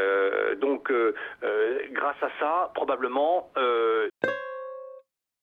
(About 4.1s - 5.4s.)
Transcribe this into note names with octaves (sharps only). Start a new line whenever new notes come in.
C5 C#5